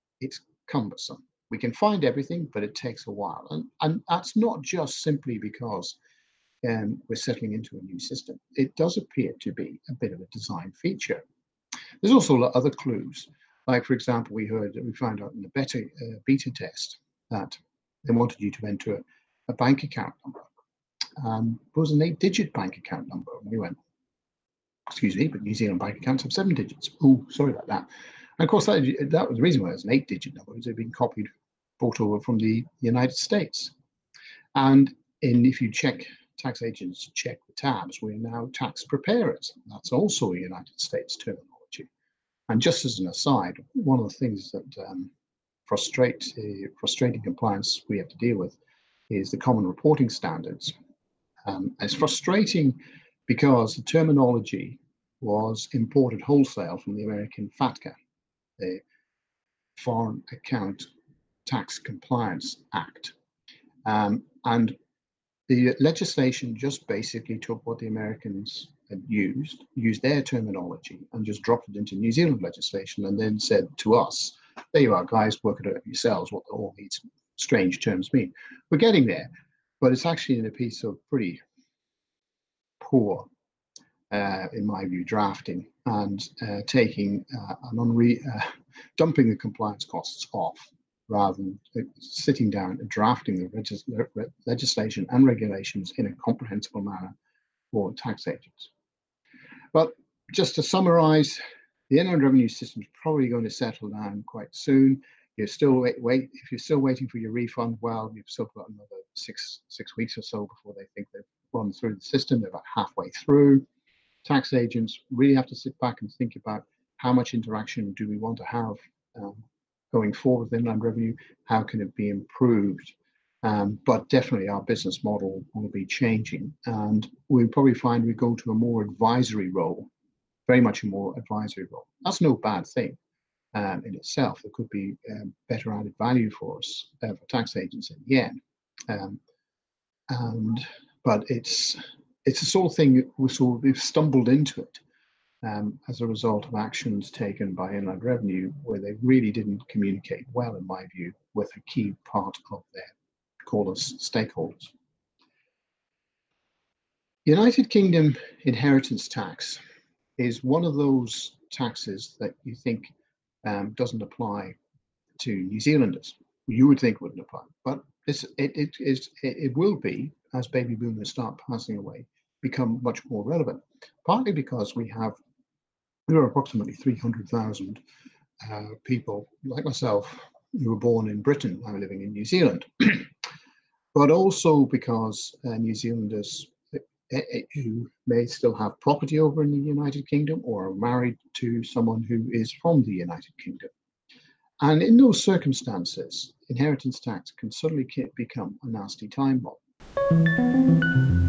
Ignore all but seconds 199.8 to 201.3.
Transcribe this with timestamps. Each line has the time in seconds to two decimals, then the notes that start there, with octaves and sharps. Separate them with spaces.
199.97 C#5
200.11 E3
200.26 A6
200.38 B3
200.54 C4
200.68 E3
200.82 F#6
200.95 C3
201.10 F2